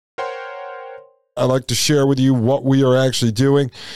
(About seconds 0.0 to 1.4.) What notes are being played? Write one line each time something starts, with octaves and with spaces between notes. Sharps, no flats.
A#4 C5 C#5 F#5 G5 C6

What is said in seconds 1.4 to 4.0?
I like to share with you what we are actually doing